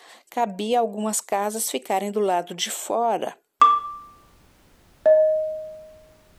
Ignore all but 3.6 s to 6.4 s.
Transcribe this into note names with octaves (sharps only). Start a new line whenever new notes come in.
D6
D#5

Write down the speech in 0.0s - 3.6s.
cabia algumas casas ficarem do lado de fora